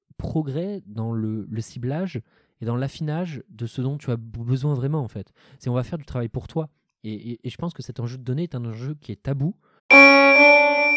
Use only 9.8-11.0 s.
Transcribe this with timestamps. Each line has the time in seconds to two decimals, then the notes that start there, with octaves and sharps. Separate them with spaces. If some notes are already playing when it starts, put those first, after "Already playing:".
9.90 C#4 D7
10.38 D4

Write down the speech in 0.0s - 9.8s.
progrès dans le, ciblage et dans l'affinage de ce dont tu as besoin vraiment en fait. C'est on va faire du travail pour toi. Et, je pense que cet enjeu de données est un enjeu qui est tabou